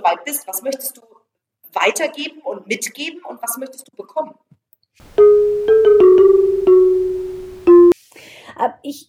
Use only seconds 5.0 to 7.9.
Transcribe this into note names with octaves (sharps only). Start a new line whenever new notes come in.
G#4
A4
G#4
F#4
G4
F#4
F4